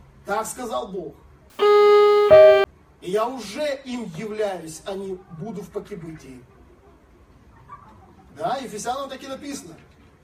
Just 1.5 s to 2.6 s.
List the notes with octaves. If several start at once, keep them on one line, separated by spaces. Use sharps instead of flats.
G#4
G4 D#5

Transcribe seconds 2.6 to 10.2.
И я уже им являюсь, а не буду в покибытии. Да, Ефесянам таки написано.